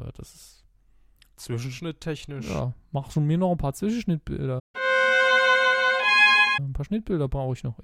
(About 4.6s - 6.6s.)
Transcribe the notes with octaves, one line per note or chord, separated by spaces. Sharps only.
C5 F#5
G#5 C6